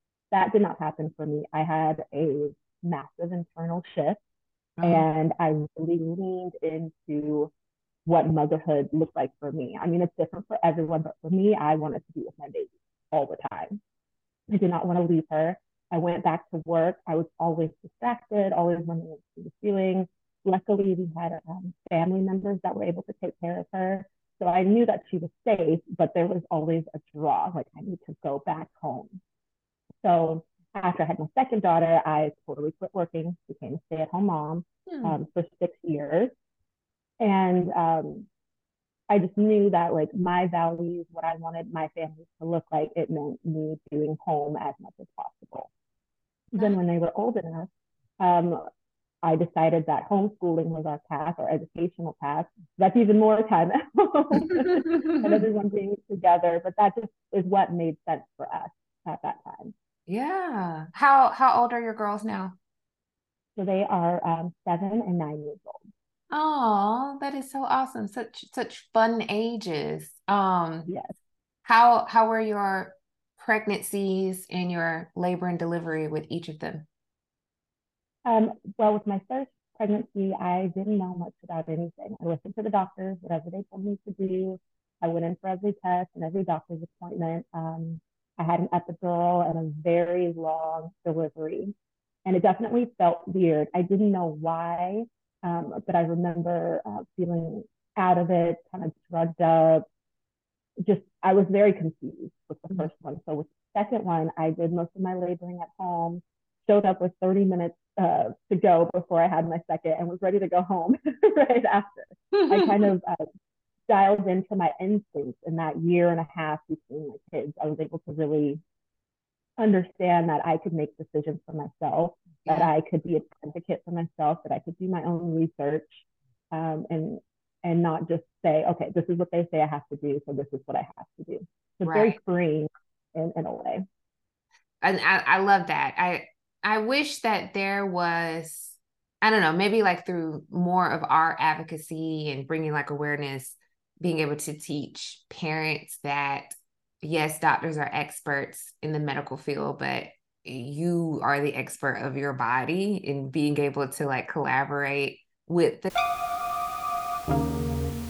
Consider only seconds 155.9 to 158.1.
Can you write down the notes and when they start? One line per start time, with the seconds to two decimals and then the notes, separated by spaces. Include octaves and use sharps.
155.95 F5 F#5 D6 D#6
157.28 D#2 C#3 A#3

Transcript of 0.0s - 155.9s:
That did not happen for me. I had a massive internal shift mm-hmm. and I really leaned into what motherhood looked like for me. I mean, it's different for everyone, but for me, I wanted to be with my baby all the time. I did not want to leave her. I went back to work. I was always distracted, always running into the ceiling luckily we had um, family members that were able to take care of her. So I knew that she was safe, but there was always a draw, like I need to go back home. So after I had my second daughter, I totally quit working, became a stay-at-home mom hmm. um, for six years. And um, I just knew that like my values, what I wanted my family to look like, it meant me doing home as much as possible. Then when they were old enough, um, I decided that homeschooling was our path, our educational path. That's even more time at home and everyone being together. But that just is what made sense for us at that time. Yeah. How how old are your girls now? So they are um, seven and nine years old. Oh, that is so awesome. Such such fun ages. Um yes. How how were your pregnancies and your labor and delivery with each of them? Um, well, with my first pregnancy, I didn't know much about anything. I listened to the doctors, whatever they told me to do. I went in for every test and every doctor's appointment. Um, I had an epidural and a very long delivery. And it definitely felt weird. I didn't know why, um, but I remember uh, feeling out of it, kind of drugged up. Just, I was very confused with the mm-hmm. first one. So with the second one, I did most of my laboring at home, showed up with 30 minutes uh, to go before I had my second and was ready to go home right after. I kind of uh, dialed into my instincts in that year and a half between my kids. I was able to really understand that I could make decisions for myself, yeah. that I could be an advocate for myself, that I could do my own research, um, and and not just say, okay, this is what they say I have to do, so this is what I have to do. So right. very freeing in, in a way. And I, I love that. I I wish that there was, I don't know, maybe like through more of our advocacy and bringing like awareness, being able to teach parents that yes, doctors are experts in the medical field, but you are the expert of your body in being able to like collaborate with the